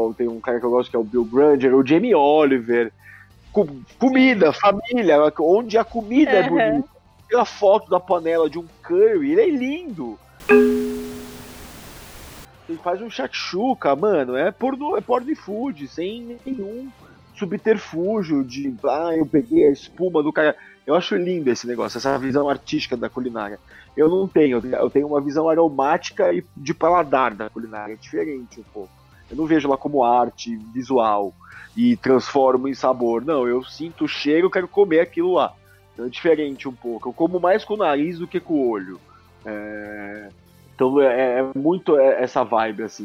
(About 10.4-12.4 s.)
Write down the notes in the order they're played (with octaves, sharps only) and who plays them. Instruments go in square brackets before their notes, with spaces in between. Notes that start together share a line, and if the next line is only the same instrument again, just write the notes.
[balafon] B3 G#4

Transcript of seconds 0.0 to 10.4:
tem um cara que eu gosto que é o Bill Granger, o Jamie Oliver, comida, família, onde a comida é bonita. Pela foto da panela de um curry, ele é lindo.